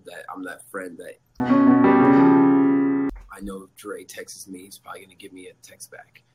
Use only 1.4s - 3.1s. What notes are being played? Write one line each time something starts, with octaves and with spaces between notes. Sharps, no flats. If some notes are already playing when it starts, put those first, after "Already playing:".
Already playing: B2
C#4
B2
G3
C#3
F3